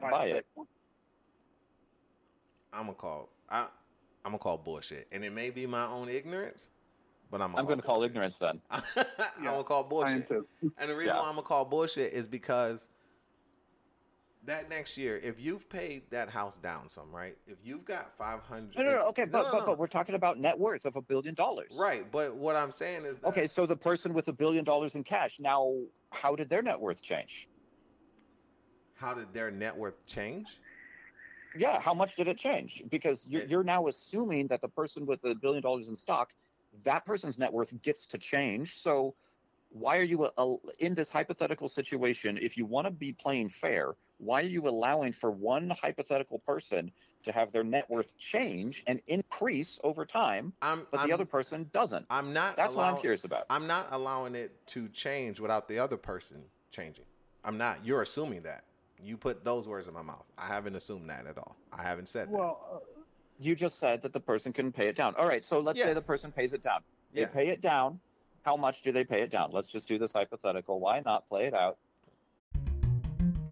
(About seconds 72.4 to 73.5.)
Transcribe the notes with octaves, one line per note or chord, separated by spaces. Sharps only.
C#3
C#2
B2
D#3
F3
D#3